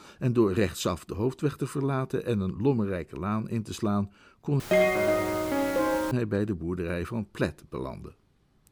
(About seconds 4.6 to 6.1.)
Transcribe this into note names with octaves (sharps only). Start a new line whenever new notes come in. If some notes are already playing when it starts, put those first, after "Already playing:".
F#3 F#4 D#5 C7
G#2
D#4 D#5
C#4
D#4 C5